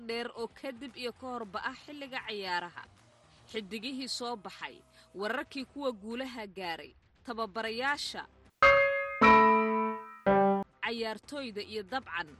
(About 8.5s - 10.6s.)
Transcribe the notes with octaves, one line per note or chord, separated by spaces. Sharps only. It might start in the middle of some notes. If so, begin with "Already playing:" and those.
C#5 D#6 G6 C7
A3 B5 E6 A#6 D7
G3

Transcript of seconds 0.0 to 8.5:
dheer oo kadib iyo ka horba ah xilliga ciyaaraha. Xidigihii soo baxay wararkii kuwa guulaha gaaray tababarayaasha